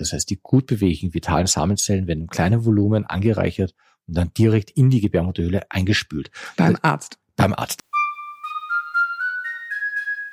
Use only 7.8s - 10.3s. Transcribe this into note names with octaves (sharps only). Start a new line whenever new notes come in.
D6
D#6
F6
F6
F#6
A#6
G#6
G#6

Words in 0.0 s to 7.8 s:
Das heißt, die gut beweglichen, vitalen Samenzellen werden im kleinen Volumen angereichert und dann direkt in die Gebärmutterhöhle eingespült. Beim Arzt. Beim Arzt.